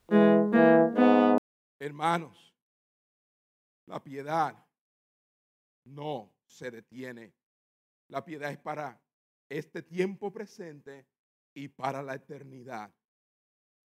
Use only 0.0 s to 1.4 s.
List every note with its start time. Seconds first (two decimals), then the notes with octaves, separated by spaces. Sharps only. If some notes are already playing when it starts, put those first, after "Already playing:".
0.11 E3 G#3
0.53 E3 A#3
0.95 G#2 B3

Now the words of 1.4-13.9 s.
hermanos, la piedad no se detiene. La piedad es para este tiempo presente y para la eternidad.